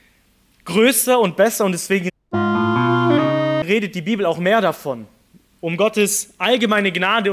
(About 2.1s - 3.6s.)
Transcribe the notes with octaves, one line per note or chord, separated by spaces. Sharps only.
G#2 F4
A2
B2
D4
C#3 D#4